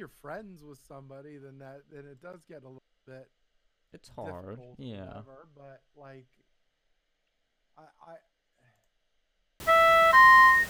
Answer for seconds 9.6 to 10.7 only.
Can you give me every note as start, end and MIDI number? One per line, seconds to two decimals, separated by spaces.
9.68 10.11 76
10.13 10.52 84
10.13 10.62 94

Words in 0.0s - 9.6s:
you're friends with somebody, then that then it does get a little bit It's hard. Yeah. Whatever, but like, I, I